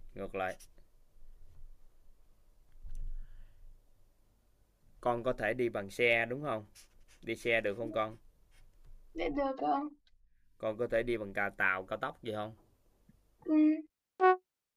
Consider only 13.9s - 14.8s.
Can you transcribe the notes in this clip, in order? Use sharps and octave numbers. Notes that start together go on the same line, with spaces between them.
F#4